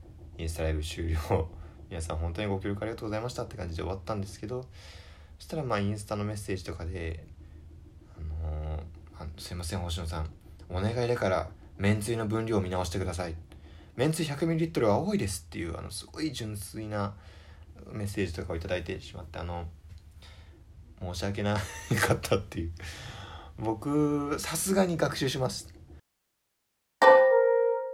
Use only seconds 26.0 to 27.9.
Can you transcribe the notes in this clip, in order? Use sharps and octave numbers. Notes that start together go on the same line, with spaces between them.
G4 A4 B4 C5 A#6
A#4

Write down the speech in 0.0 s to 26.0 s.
インスタライブ終了。皆さん本当にご協力ありがとうございました。って感じで終わったんですけどそしたらまあインスタのメッセージとかで「あのー、あすいません星野さん。お願いだからめんつゆの分量を見直してください」「めんつゆ 100ml は多いです」っていうあのすごい純粋な メッセージとかを頂いてしまってあの申し訳なかったっていう。僕さすがに学習します。